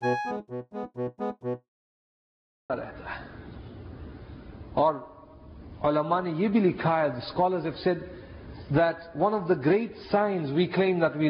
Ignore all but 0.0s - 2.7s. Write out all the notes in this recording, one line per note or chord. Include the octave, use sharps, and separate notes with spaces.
B2 G#5
G#3 B3
B2
G#3 B3
B2
G#3 B3
B2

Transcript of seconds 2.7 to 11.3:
رہتا ہے۔ اور علماء نے یہ بھی لکھا ہے scholars that one of the great signs we claim that we